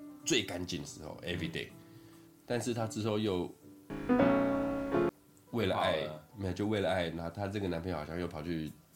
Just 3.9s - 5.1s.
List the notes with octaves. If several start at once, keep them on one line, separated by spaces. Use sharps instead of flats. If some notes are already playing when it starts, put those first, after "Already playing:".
Already playing: G#1 G#2 G#3 C#4
B3
B1 B2 F#3 A3 C#4
C#3 F3 A3 F4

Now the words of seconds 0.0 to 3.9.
最干净的时候，every day。但是他之后又